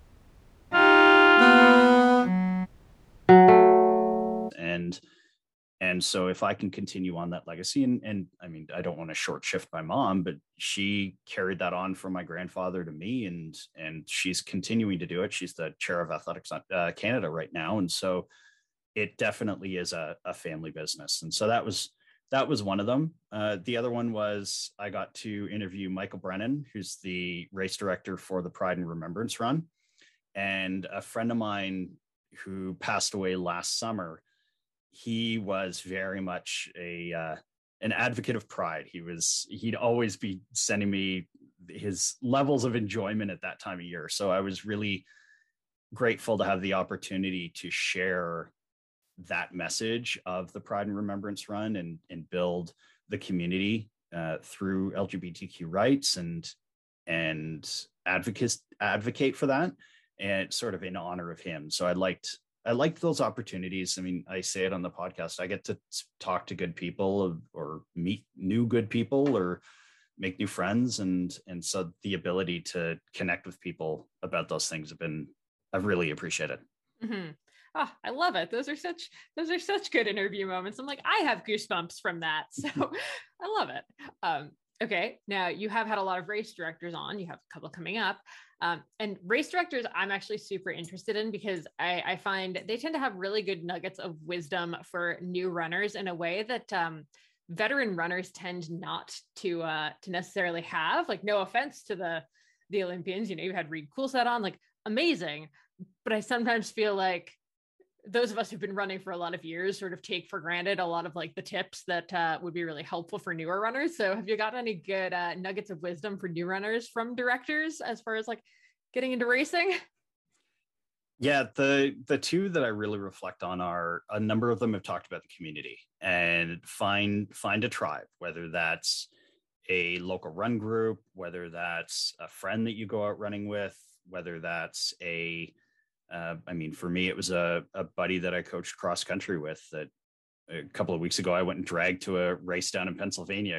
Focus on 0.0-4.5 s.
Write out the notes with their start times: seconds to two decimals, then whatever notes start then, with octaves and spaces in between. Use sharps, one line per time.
0.74 D#4 F4 G4
1.41 A#3 B3
2.20 F#3
3.29 F#3
3.48 A3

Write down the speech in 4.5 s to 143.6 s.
And and so if I can continue on that legacy and and I mean I don't want to short shift my mom but she carried that on from my grandfather to me and and she's continuing to do it. She's the chair of athletics uh, Canada right now. And so it definitely is a, a family business and so that was that was one of them. Uh, the other one was I got to interview Michael Brennan, who's the race director for the Pride and Remembrance Run. And a friend of mine who passed away last summer, he was very much a uh, an advocate of pride. He was he'd always be sending me his levels of enjoyment at that time of year. So I was really grateful to have the opportunity to share that message of the Pride and Remembrance Run and and build the community uh, through LGBTQ rights and and advocate advocate for that and sort of in honor of him. So I liked I liked those opportunities. I mean, I say it on the podcast. I get to talk to good people or meet new good people or make new friends and and so the ability to connect with people about those things have been I've really appreciated. Mm-hmm oh, I love it. Those are such those are such good interview moments. I'm like, I have goosebumps from that. So I love it. Um, okay. Now you have had a lot of race directors on. You have a couple coming up. Um, and race directors, I'm actually super interested in because I, I, find they tend to have really good nuggets of wisdom for new runners in a way that um, veteran runners tend not to uh, to necessarily have. Like, no offense to the the Olympians, you know, you had Reid Coolsaet on, like amazing, but I sometimes feel like those of us who've been running for a lot of years sort of take for granted a lot of like the tips that uh, would be really helpful for newer runners. So, have you got any good uh, nuggets of wisdom for new runners from directors as far as like getting into racing? Yeah, the the two that I really reflect on are a number of them have talked about the community and find find a tribe, whether that's a local run group, whether that's a friend that you go out running with, whether that's a uh, I mean, for me, it was a, a buddy that I coached cross country with that a couple of weeks ago I went and dragged to a race down in Pennsylvania